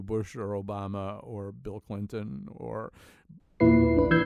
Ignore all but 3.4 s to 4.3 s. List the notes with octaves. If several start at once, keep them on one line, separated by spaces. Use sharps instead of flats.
E2 A#2 E4 B4 C7
A#1 D4 B4
E3 E6 G6 G#6 C7